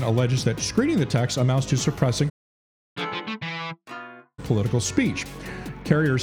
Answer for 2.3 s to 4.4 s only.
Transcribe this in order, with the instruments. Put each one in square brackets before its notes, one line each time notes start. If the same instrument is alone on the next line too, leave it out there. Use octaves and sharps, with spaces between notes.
[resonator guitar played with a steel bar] E3 G#3 B3 D4 A4 [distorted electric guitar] F3
[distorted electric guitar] F3
A3
E3
[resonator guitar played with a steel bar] B2 B3 F4